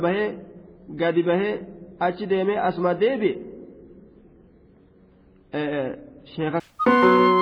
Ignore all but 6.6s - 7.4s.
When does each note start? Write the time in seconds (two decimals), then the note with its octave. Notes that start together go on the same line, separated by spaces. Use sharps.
6.80 D#6
6.86 B3 C6
7.02 F#3
7.17 F#3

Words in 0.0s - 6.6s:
bahee gadi bahee achi deemee asuma deebi'e sheeka